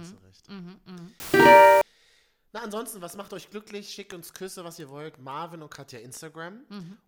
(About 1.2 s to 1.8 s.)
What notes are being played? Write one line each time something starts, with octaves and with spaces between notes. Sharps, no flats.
G4
A#4
D5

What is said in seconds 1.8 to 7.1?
Na, ansonsten, was macht euch glücklich? Schickt uns Küsse, was ihr wollt. Marvin und Katja Instagram. Mhm.